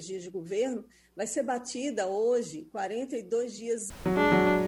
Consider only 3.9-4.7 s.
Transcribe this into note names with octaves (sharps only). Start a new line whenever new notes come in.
F#3
G#3 D4
F#3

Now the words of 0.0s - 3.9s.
dias de governo vai ser batida hoje, 42 dias